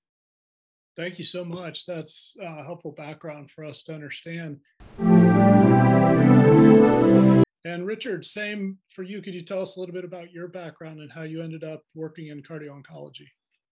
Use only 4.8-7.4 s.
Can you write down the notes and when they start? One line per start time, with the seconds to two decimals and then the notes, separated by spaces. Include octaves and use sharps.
4.97 A2 F3 A3 G4
5.26 A2 G3 D4
5.53 B2 G3 C4 E4 G4
5.83 E3 G3 C4 E4
6.11 C3 G3 B3 D4 A4
6.39 D3 A3 C4 E4
6.69 B2 B3 D4
6.97 C3 G3 C4 E4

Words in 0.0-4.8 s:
Thank you so much. That's a helpful background for us to understand.